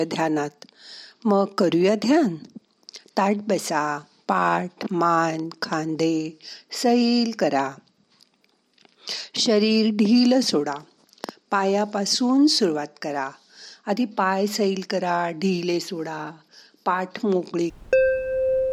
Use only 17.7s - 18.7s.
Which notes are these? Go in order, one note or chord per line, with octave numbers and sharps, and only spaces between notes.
C5